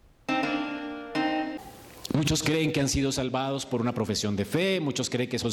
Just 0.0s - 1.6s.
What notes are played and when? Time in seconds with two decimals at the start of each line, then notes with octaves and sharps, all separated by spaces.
0.29 C4 D#4
0.43 A#3 D4
1.15 C4 D#4